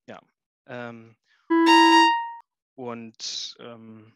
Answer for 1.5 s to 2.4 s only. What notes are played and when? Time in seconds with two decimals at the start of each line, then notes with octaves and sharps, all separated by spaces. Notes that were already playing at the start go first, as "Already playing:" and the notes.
Already playing: E4
1.67 A#5